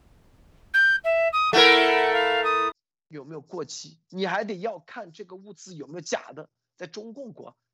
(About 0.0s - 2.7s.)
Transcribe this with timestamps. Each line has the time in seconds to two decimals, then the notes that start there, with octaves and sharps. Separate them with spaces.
0.74 G6
1.04 E5
1.33 D#6
1.53 A3 E4 A#4 F#5
2.13 F5
2.44 D#6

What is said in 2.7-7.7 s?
有没有过期，你还得要看这个物资有没有假的。在中共国